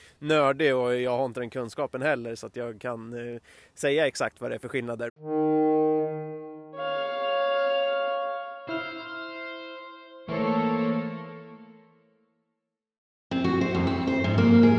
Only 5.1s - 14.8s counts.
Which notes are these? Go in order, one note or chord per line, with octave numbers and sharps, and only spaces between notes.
D#3
C#5 F5
E4 C5 F6
E3 A3 A#3 A4 C5 C#5
C4
F#4
C5
F2
C4
C5
G#2
A#3
G#4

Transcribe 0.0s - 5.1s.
nördig och jag har inte den kunskapen heller så att jag kan eh, säga exakt vad det är för skillnader.